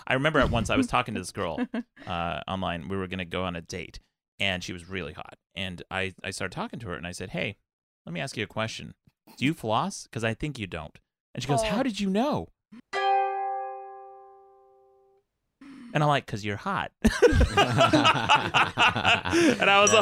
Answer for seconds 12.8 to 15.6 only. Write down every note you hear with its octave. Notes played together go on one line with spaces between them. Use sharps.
G4 C5 G5 G#5